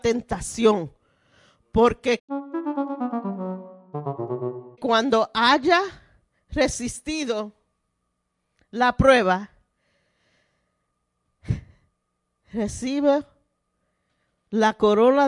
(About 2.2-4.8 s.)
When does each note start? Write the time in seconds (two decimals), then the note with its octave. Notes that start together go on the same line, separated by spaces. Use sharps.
2.30 C#4
2.53 E4
2.66 D4
2.76 C#4
2.89 C#4
3.00 B3
3.12 A#3
3.24 G3
3.36 F#3
3.94 D3
4.05 C#3
4.18 A#2
4.29 B2
4.41 B2